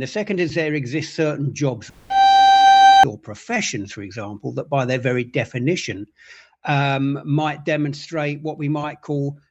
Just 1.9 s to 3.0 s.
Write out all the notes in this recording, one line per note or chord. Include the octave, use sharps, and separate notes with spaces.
G5